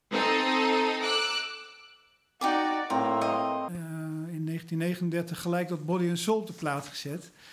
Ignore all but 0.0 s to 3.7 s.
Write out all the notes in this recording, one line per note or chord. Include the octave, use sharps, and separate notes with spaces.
C4 D#4 A4 D#6
D6 E6 F#6
D#4 F#4 D5 G5 D6
A2 A#3 C4 A#5
C5 D#5 A#5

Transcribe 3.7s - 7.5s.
in 1939 gelijk dat Body and Soul op de plaat gezet.